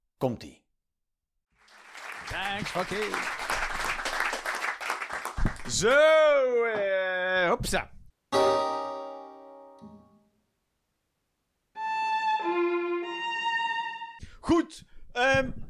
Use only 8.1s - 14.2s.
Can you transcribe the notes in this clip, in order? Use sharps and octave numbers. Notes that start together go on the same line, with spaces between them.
C#4 D#4 G4 A#4
A5
F4
A#5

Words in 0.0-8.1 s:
Komt-ie. Thanks, oké. Zo, eh, hopsa.